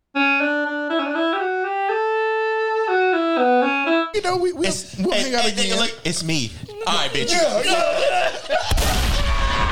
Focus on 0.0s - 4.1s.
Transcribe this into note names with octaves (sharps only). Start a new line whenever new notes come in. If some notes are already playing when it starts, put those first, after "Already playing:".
C#4
D4
D4
E4
C#4
D4
E4
G4
F#4
G4
A4
F#4
E4
B3
C#4
E4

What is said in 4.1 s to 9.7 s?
you know, we- we'll- It's- we'll hey, hang out hey, again. nigga, look, it's me. All right, bitch. Yeah,